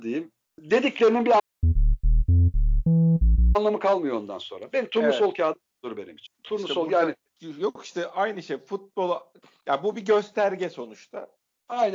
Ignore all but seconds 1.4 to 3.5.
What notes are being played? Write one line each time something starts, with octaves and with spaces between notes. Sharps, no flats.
E2
D1
D#1
F2
D1
E3
A1
A#1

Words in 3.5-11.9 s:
anlamı kalmıyor ondan sonra. Ben turnusol evet. kağıdıdır benim için. Turnusol işte yani yok işte aynı şey futbol ya bu bir gösterge sonuçta. Aynen